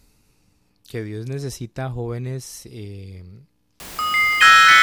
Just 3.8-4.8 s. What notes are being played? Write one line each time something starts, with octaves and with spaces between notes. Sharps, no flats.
D#6
C7
E6 F#6 G#6 A#6 D#7 G7
E6 F#6 A6 B6 C#7 G7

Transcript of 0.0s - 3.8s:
que Dios necesita jóvenes eh,